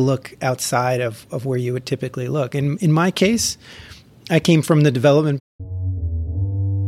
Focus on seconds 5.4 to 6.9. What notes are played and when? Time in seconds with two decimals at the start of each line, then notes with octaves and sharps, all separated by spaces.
5.60 F#2
5.97 E2
6.27 F#2
6.34 G2